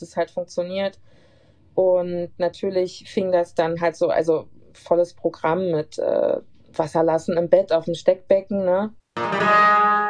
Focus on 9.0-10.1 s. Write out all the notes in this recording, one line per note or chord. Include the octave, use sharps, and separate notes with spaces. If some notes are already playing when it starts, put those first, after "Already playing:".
A#2
G#3
G3
G#3